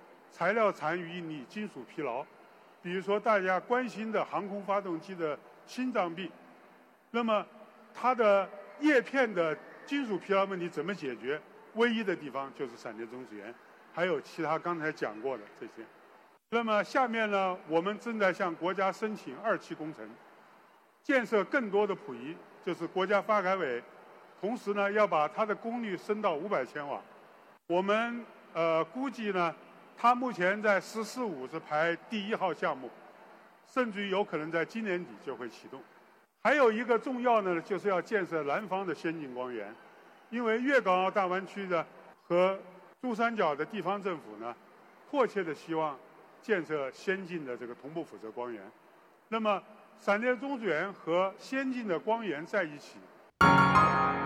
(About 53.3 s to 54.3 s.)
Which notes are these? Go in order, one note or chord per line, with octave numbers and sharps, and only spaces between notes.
D#2 C#3 F#3 C#6 F6
C#6 F6
C6 D#6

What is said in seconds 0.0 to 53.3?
材料残余应力、金属疲劳，比如说大家关心的航空发动机的心脏病，那么它的叶片的金属疲劳问题怎么解决？唯一的地方就是闪电中子源。还有其他刚才讲过的这些，那么下面呢，我们正在向国家申请二期工程，建设更多的谱仪，就是国家发改委，同时呢要把它的功率升到五百千瓦。我们呃估计呢，它目前在“十四五”是排第一号项目，甚至于有可能在今年底就会启动。还有一个重要的就是要建设南方的先进光源，因为粤港澳大湾区的和珠三角的地方政府呢，迫切的希望建设先进的这个同步辐射光源。那么，闪电种植园和先进的光源在一起，